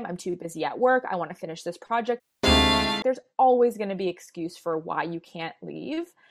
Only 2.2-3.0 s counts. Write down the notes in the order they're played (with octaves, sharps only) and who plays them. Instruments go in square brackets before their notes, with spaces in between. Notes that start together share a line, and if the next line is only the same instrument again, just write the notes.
[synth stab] D2 C3 [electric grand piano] G#3 D#4 E4 [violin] A3 F5